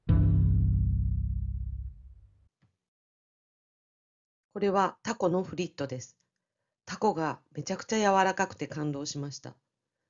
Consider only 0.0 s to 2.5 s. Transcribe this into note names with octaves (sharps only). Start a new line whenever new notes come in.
G1 C2 G2 E3